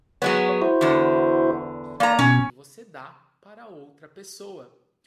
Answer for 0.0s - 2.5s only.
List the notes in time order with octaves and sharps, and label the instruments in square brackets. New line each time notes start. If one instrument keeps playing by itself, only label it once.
[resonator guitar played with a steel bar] F#3 G#3 B3 [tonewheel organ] C#5
[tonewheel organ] E4 F#4 C5
[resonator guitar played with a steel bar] E2 D3
[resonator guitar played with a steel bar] A#3 A#5 [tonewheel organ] D5
[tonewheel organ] B2 [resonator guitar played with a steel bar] C#4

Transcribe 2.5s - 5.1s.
você dá para outra pessoa.